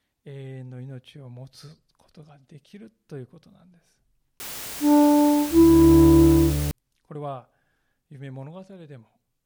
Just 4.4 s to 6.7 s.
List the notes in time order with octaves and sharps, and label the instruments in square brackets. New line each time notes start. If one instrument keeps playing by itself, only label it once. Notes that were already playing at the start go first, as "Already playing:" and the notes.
[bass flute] D4
[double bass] D2 [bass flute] E4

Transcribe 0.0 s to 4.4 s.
永遠の命を持つことができるということなんです。